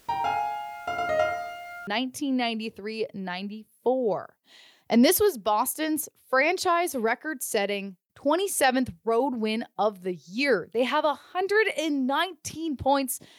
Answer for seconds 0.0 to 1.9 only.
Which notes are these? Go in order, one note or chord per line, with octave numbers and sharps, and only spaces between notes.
G5 A#5
F5 G#5
F5
F5
D#5
F5